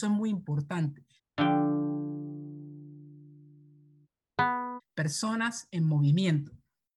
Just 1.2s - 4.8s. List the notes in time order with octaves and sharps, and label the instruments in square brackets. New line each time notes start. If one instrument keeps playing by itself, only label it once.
[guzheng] D3 F3 G4 G5
[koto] B3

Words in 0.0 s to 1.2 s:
Eso es muy importante.